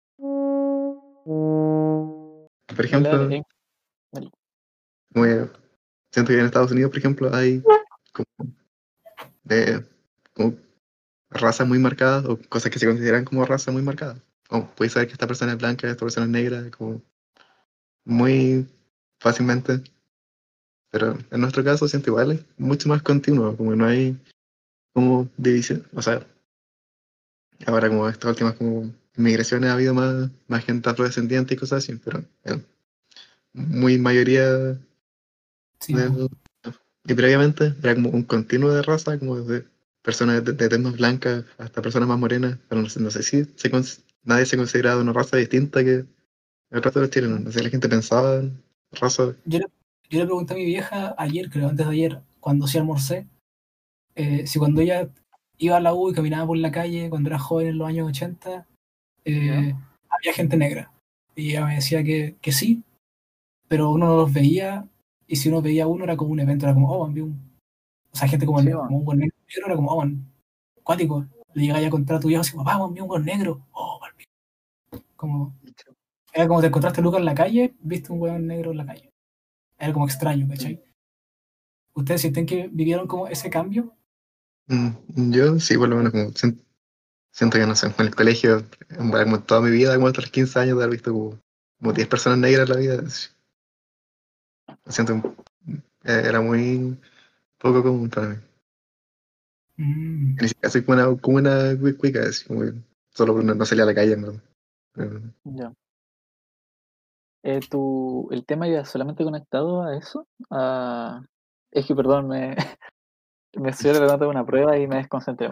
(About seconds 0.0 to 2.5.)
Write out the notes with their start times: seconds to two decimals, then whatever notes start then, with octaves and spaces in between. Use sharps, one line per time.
0.22 C#4
1.29 D#3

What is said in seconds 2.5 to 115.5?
por ejemplo, que siento que en Estados Unidos, por ejemplo, hay como, de, como razas muy marcadas o cosas que se consideran como razas muy marcadas. Como puedes saber que esta persona es blanca, esta persona es negra, como muy fácilmente. Pero en nuestro caso siento igual es mucho más continuo, como no hay como división. O sea, ahora como estas últimas como migraciones ha habido más, más gente afrodescendiente y cosas así, pero eh, muy mayoría Sí, de- y previamente era como un continuo de raza, como desde personas de, de tez blancas hasta personas más morenas, pero no sé, no sé si se nadie se consideraba una raza distinta que el resto de los chilenos. No sé si la gente pensaba en raza. yo, le, yo le pregunté a mi vieja ayer, creo, antes de ayer, cuando sí almorcé, eh, si cuando ella iba a la U y caminaba por la calle, cuando era joven en los años 80, eh, había gente negra. Y ella me decía que, que sí, pero uno no los veía, y si uno veía uno era como un evento, era como, oh, vi un... O sea, gente como, Sí, el- man. como un buen negro, era como, oh, man, cuático. Le llegáis a contar a tu viejo así, papá, man, vi un buen negro. Oh, palpico. Como, era como te encontraste a Lucas en la calle, viste un hueón negro en la calle. Era como extraño, ¿cachai? ¿Ustedes sienten que vivieron como ese cambio? Mm, Yo sí, por lo menos como sien- siento que no sé, en el colegio, como toda mi vida, como hasta los 15 años de haber visto como, como 10 personas negras en la vida. Siento eh, era muy poco común para mí. Mm, Ni siquiera soy como una, como una cui- cuica, así como solo por no, no salía a la calle, verdad. Pero, Ya. Eh, tu, ¿El tema iba solamente conectado a eso? A- Es que, perdón, me, me estoy tratando de una prueba y me desconcentré.